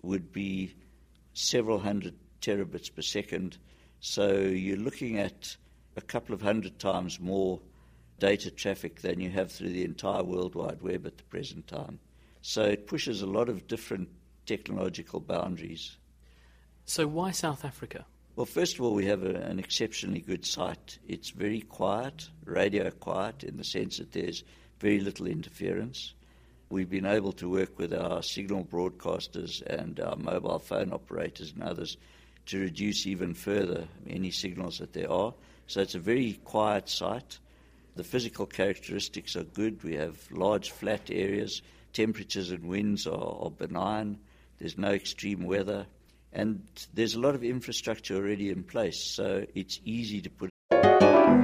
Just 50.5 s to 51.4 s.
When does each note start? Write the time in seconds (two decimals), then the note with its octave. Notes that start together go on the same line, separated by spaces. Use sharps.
50.71 C2 F4 C#5 D5
50.83 F#4 G#4 D#5
51.00 G#2 D4 F#4 D5 G#5
51.13 C#4 E4 F4 G4
51.27 G#1 B3